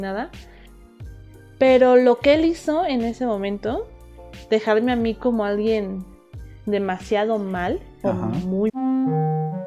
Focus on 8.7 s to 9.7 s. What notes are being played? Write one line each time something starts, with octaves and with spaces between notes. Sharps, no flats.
C4
D#3
F#3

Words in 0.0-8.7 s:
nada. Pero lo que él hizo en ese momento, dejarme a mí como alguien demasiado mal o muy